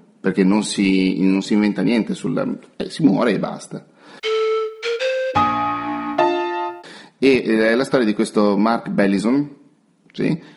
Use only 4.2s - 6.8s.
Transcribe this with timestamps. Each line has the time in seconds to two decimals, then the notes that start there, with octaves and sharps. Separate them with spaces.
4.24 A4
4.84 A#4
5.00 C5
5.35 A#1 D4 G#5 D#6
6.18 F4 D#5 A5